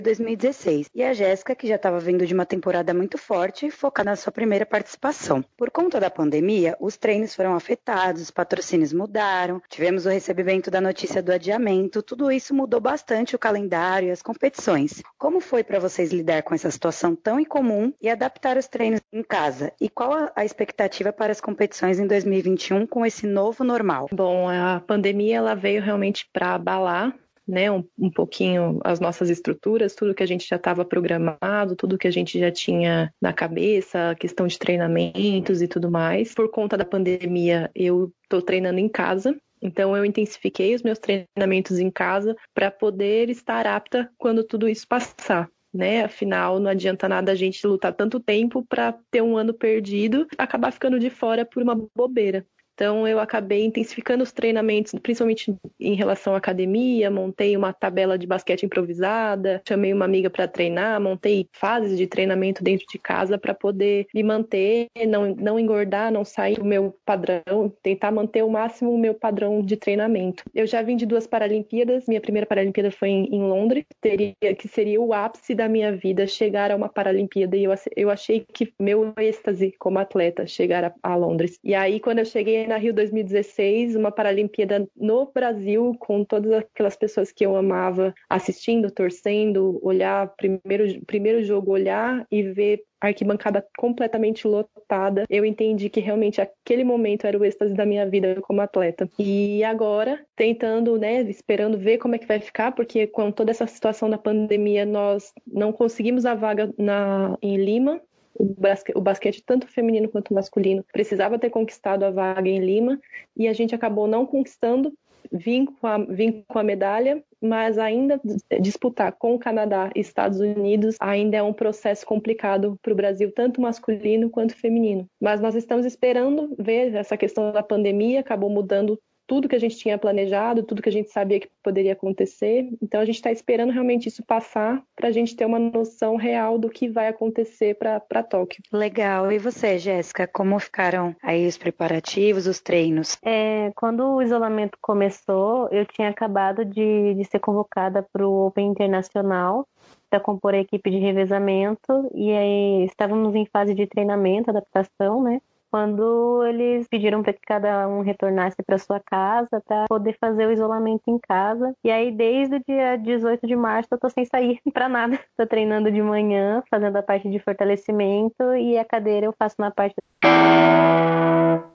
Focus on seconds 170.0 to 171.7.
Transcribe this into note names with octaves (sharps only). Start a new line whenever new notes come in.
E3 D5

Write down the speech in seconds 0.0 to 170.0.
2016. E a Jéssica, que já estava vindo de uma temporada muito forte, focada na sua primeira participação. Por conta da pandemia, os treinos foram afetados, os patrocínios mudaram, tivemos o recebimento da notícia do adiamento, tudo isso mudou bastante o calendário e as competições. Como foi para vocês lidar com essa situação tão incomum e adaptar os treinos em casa? E qual a expectativa para as competições em 2021 com esse novo normal? Bom, a pandemia ela veio realmente para abalar né, um, um, pouquinho as nossas estruturas, tudo que a gente já estava programado, tudo que a gente já tinha na cabeça, questão de treinamentos e tudo mais. Por conta da pandemia, eu estou treinando em casa. Então eu intensifiquei os meus treinamentos em casa para poder estar apta quando tudo isso passar. Né? Afinal, não adianta nada a gente lutar tanto tempo para ter um ano perdido, acabar ficando de fora por uma bobeira. Então eu acabei intensificando os treinamentos, principalmente em relação à academia, montei uma tabela de basquete improvisada, chamei uma amiga para treinar, montei fases de treinamento dentro de casa para poder me manter, não, não engordar, não sair do meu padrão, tentar manter o máximo o meu padrão de treinamento. Eu já vim de duas Paralimpíadas, minha primeira Paralimpíada foi em, em Londres, teria, que seria o ápice da minha vida chegar a uma Paralimpíada e eu, eu achei que meu êxtase como atleta chegar a, a Londres. E aí quando eu cheguei na Rio 2016, uma Paralimpíada no Brasil, com todas aquelas pessoas que eu amava assistindo, torcendo, olhar, primeiro, primeiro jogo, olhar e ver a arquibancada completamente lotada, eu entendi que realmente aquele momento era o êxtase da minha vida como atleta. E agora, tentando, né, esperando ver como é que vai ficar, porque com toda essa situação da pandemia, nós não conseguimos a vaga na, em Lima, o, basquete, o basquete, tanto feminino quanto masculino, precisava ter conquistado a vaga em Lima e a gente acabou não conquistando. Vim com, a, vim com a medalha, mas ainda disputar com o Canadá e Estados Unidos ainda é um processo complicado para o Brasil, tanto masculino quanto feminino. Mas nós estamos esperando ver essa questão da pandemia, acabou mudando tudo que a gente tinha planejado, tudo que a gente sabia que poderia acontecer. Então a gente está esperando realmente isso passar para a gente ter uma noção real do que vai acontecer para Tóquio. Legal. E você, Jéssica, como ficaram aí os preparativos, os treinos? É, quando o isolamento começou, eu tinha acabado de, de ser convocada para o Open Internacional para compor a equipe de revezamento e aí estávamos em fase de treinamento, adaptação, né? Quando eles pediram para que cada um retornasse para sua casa para poder fazer o isolamento em casa. E aí desde o dia 18 de março eu tô sem sair para nada. Tô treinando de manhã, fazendo a parte de fortalecimento e a cadeira eu faço na parte